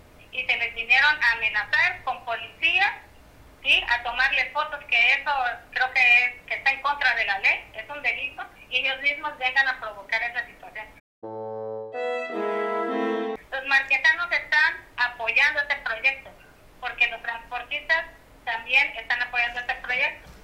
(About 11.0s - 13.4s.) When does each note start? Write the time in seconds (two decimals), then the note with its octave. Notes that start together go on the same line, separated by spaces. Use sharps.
11.23 A2
11.94 B3 E5
12.32 G#3 A#3 E4
12.87 A3 C4